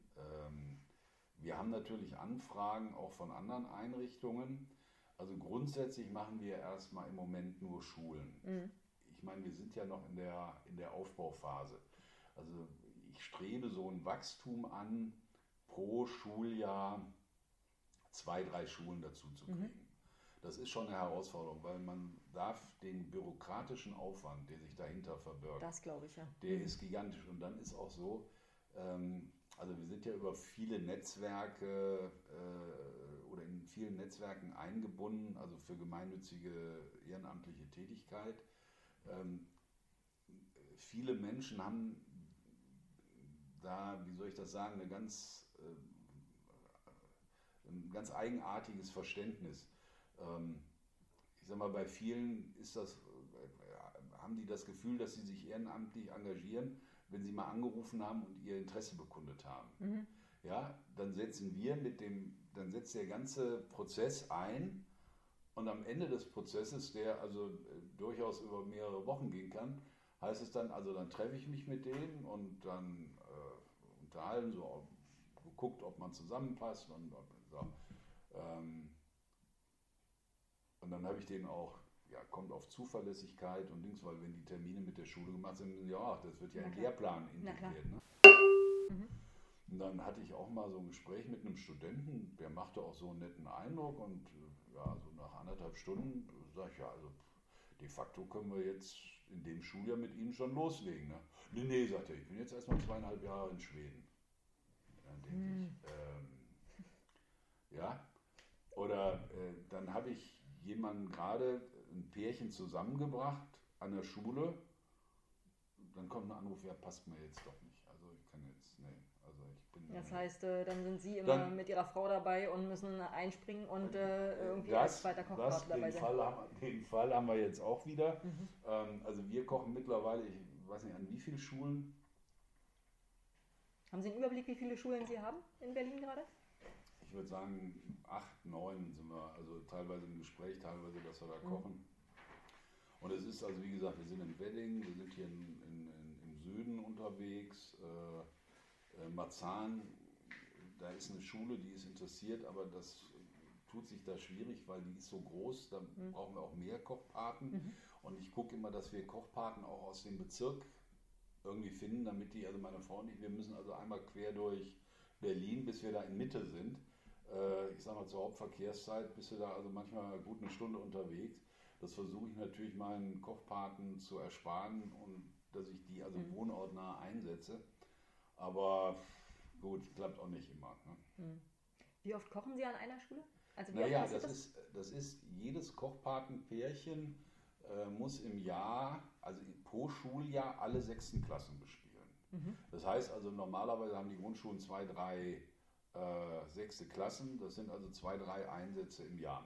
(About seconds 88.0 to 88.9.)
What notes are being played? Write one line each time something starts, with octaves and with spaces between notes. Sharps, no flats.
G4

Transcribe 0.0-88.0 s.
Ähm, wir haben natürlich Anfragen auch von anderen Einrichtungen. Also grundsätzlich machen wir erstmal im Moment nur Schulen. Mhm ich meine, wir sind ja noch in der, in der Aufbauphase. Also ich strebe so ein Wachstum an, pro Schuljahr zwei, drei Schulen dazu zu mhm. kriegen. Mhm. Das ist schon eine Herausforderung, weil man darf den bürokratischen Aufwand, der sich dahinter verbirgt, das glaube ich ja. Der mhm. ist gigantisch. Und dann ist auch so, ähm, also wir sind ja über viele Netzwerke äh, oder in vielen Netzwerken eingebunden, also für gemeinnützige ehrenamtliche Tätigkeit. Ähm, viele Menschen haben da, wie soll ich das sagen, eine ganz, äh, ein ganz eigenartiges Verständnis. Ähm, ich sag mal, bei vielen ist das, haben die das Gefühl, dass sie sich ehrenamtlich engagieren, wenn sie mal angerufen haben und ihr Interesse bekundet haben. Mhm. Ja, dann setzen wir mit dem, dann setzt der ganze Prozess ein und am Ende des Prozesses, der also äh, durchaus über mehrere Wochen gehen kann, heißt es dann, also dann treffe ich mich mit denen und dann äh, unterhalten, so geguckt, ob man zusammenpasst und so. Ähm, und dann habe ich denen auch, ja, kommt auf Zuverlässigkeit und Dings, weil wenn die Termine mit der Schule gemacht sind, ja, das wird ja in Lehrplan integriert. Ne?